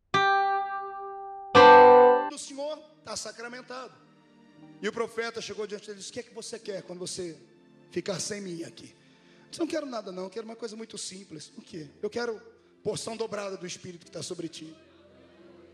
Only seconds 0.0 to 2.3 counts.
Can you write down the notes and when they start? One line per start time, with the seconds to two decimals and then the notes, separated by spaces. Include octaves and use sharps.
0.14 G4
1.55 B3 D4 G4 C5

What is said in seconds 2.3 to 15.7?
do Senhor está sacramentado. E o profeta chegou diante dele e disse: O que é que você quer quando você ficar sem mim aqui? Eu disse, não quero nada, não, eu quero uma coisa muito simples. O que? Eu quero porção dobrada do Espírito que está sobre ti.